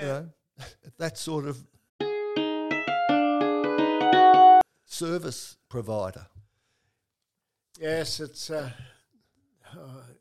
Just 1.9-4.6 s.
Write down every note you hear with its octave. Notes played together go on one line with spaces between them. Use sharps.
G#4
D#4
E5
F5
D4
G#4
B4
D#4
F#5
F#4
F#5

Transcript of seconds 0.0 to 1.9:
you know, that sort of